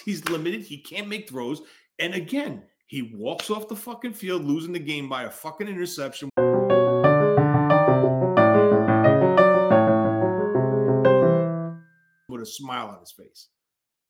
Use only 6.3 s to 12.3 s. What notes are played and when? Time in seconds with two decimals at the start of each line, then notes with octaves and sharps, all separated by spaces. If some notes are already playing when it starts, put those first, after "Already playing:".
6.37 B2 C5
6.53 G3
6.70 B2 C#5
6.87 B2
7.04 D3 D5
7.20 G#3
7.37 D3
7.54 D3
7.70 D#3 D5
7.88 C3
8.03 C3
8.21 F#3
8.37 A2 D5
8.54 G#3
8.71 A2
8.88 A2
9.04 C#3 D#5
9.21 F#3
9.37 F#3 D5
9.54 F#3
9.70 A2 C#5
9.87 A2
10.05 A2
10.21 F#3
10.38 G#3
10.55 C3
10.71 G#3
10.88 C3
11.05 G3 C5
11.22 E3